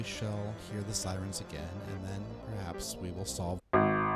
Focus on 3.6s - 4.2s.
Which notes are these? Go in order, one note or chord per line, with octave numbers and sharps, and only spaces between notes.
G#1